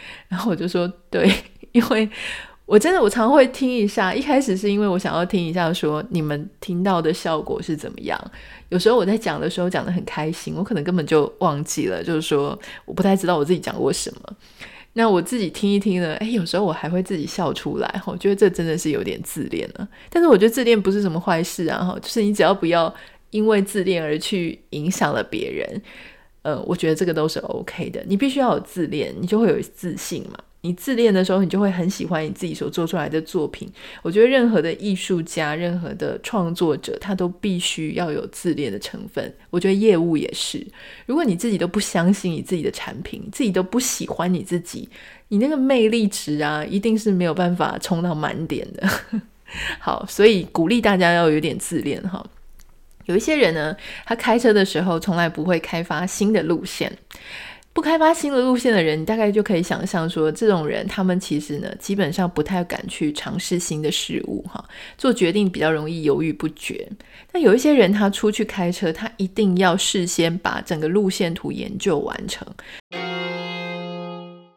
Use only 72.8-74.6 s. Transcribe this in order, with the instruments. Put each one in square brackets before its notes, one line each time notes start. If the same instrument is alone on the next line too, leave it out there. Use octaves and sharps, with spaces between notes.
[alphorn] F3 [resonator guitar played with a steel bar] F4 F#4 A#4 [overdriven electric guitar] G#4 [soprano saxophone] C5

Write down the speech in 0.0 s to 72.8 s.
然后我就说：“对，因为。”我真的，我常会听一下。一开始是因为我想要听一下，说你们听到的效果是怎么样。有时候我在讲的时候讲得很开心，我可能根本就忘记了，就是说我不太知道我自己讲过什么。那我自己听一听呢，诶，有时候我还会自己笑出来。我觉得这真的是有点自恋了。但是我觉得自恋不是什么坏事啊，哈，就是你只要不要因为自恋而去影响了别人，呃，我觉得这个都是 OK 的。你必须要有自恋，你就会有自信嘛。你自恋的时候，你就会很喜欢你自己所做出来的作品。我觉得任何的艺术家、任何的创作者，他都必须要有自恋的成分。我觉得业务也是。如果你自己都不相信你自己的产品，自己都不喜欢你自己，你那个魅力值啊，一定是没有办法冲到满点的。好，所以鼓励大家要有点自恋哈。有一些人呢，他开车的时候从来不会开发新的路线。不开发新的路线的人，你大概就可以想象说，这种人他们其实呢，基本上不太敢去尝试新的事物，哈，做决定比较容易犹豫不决。但有一些人，他出去开车，他一定要事先把整个路线图研究完成。